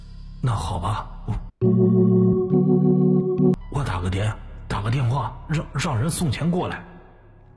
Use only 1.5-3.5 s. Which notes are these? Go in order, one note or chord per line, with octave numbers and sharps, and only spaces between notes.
A#2 F#3 A3 F#4
D3 F#3 B3
D3 F#3 B3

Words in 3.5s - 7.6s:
我打个电打个电话，让让人送钱过来。